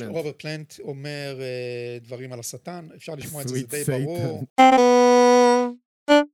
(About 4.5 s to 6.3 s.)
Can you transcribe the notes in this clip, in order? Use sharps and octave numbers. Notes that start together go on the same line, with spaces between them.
C4
C4
B3
D4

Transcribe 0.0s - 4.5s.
פלנט. רוברט פלנט אומר אה, דברים על השטן, אפשר לשמוע את זה, זה די ברור.